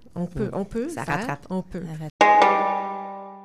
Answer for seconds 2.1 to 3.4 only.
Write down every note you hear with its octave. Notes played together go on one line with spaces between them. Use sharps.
G#3
G3